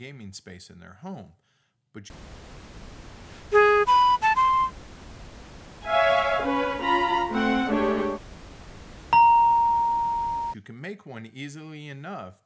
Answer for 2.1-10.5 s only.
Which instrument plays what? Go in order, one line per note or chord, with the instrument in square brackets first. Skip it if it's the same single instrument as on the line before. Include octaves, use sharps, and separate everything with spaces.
[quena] G#4
B5
A5
C6
[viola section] C#5 E5 F5 G#5
C#4 B4
C#4 F4 A#5 B5
A3 C4 F#5
G#3 A3 D4 G4 C#5
[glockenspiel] A#5